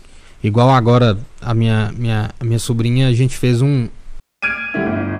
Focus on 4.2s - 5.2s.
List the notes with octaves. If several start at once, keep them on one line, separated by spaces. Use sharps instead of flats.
F6 G#6 D7 D#7
D3 G3 A3 E4
G1